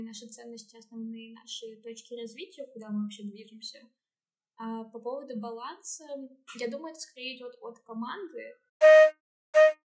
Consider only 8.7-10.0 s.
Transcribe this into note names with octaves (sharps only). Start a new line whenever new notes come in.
D#5
D#5